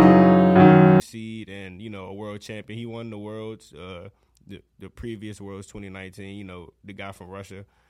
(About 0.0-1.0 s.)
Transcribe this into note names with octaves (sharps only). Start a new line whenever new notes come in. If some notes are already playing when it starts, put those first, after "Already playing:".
Already playing: F#2 C#3 E3 D#4
F#2 D#3